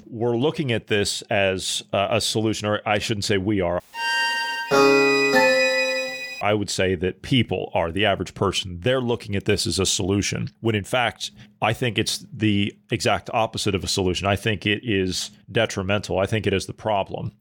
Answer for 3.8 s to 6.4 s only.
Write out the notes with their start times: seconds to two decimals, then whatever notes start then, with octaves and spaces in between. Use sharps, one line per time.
3.96 A#5 G6
4.71 C#3 C#4 D#4 B6 D#7
5.33 C4 A5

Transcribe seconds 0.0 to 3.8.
We're looking at this as a, a solution, or I shouldn't say we are.